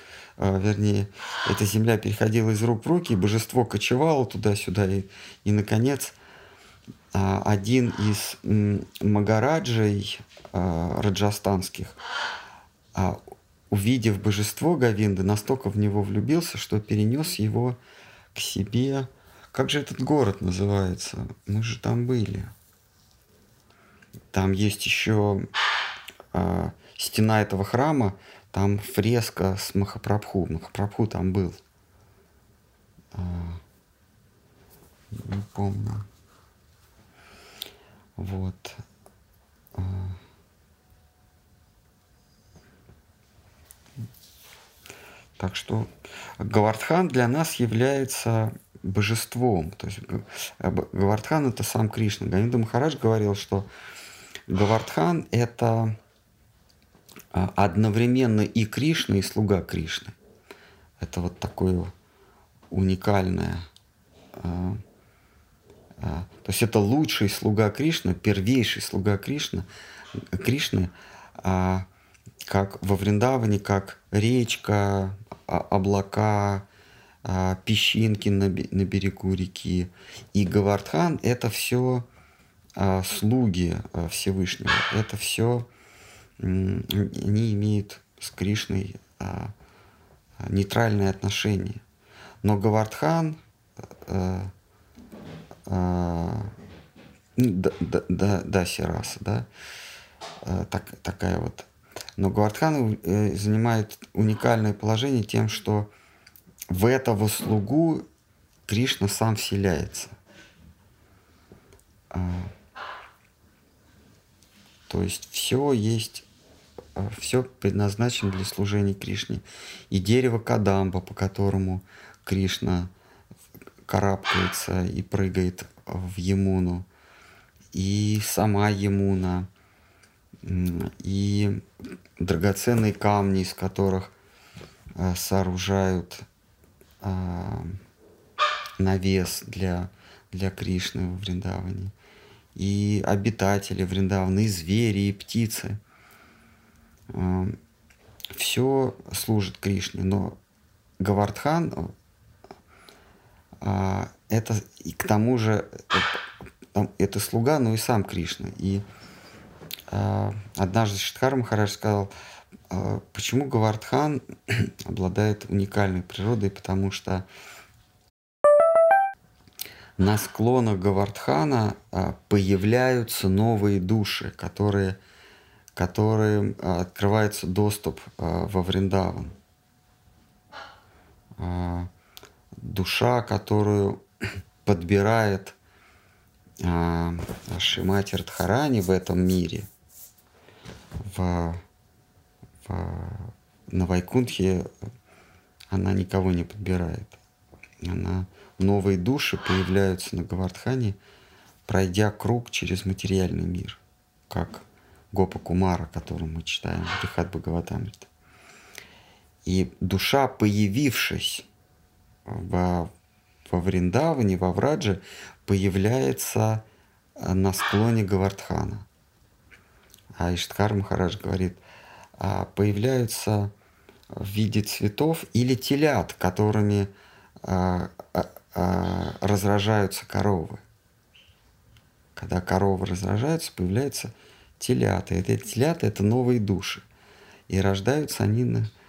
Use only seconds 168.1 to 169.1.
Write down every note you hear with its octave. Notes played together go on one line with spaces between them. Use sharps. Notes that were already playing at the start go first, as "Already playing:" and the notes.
D5
E5
E5
G5